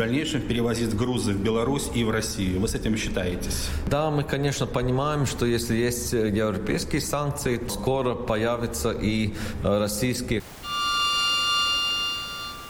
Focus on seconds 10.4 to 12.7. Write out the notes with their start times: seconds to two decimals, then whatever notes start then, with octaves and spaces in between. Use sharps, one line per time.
10.68 D6 F6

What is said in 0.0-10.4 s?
дальнейшем перевозить грузы в Беларусь и в Россию. Вы с этим считаетесь? Да, мы, конечно, понимаем, что если есть европейские санкции, скоро появятся и российские